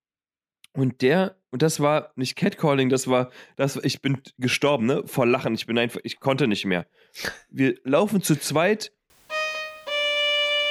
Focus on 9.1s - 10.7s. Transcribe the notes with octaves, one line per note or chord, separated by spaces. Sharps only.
D#5
D5